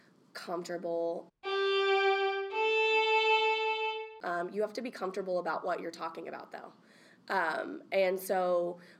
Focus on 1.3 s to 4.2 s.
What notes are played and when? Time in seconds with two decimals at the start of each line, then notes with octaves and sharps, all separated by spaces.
1.45 G4
2.52 A4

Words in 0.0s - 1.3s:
comfortable.